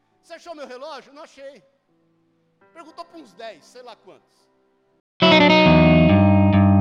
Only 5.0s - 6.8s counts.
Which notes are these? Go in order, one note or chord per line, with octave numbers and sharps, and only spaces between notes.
F#3 E4
D#4
D4
D#4
E2
G2
G2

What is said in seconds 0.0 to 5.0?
Você achou meu relógio? Não achei. Perguntou para uns 10, sei lá quantos.